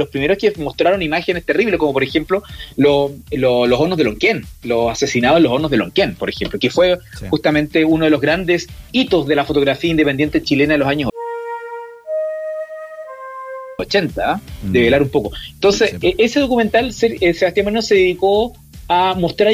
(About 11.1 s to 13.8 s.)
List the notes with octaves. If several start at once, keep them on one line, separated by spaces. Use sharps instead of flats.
A#4
D#5
C5